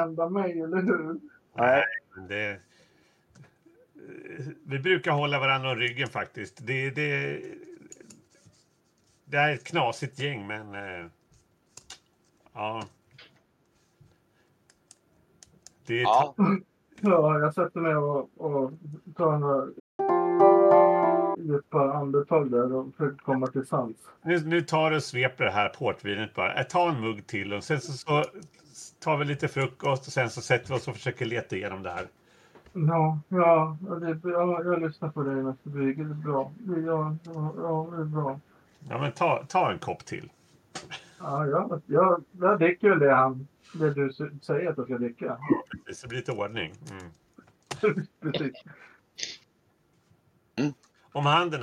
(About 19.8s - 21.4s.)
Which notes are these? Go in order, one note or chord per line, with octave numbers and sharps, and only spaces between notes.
G4
F3 F4
G3 G4
F3 F4
E4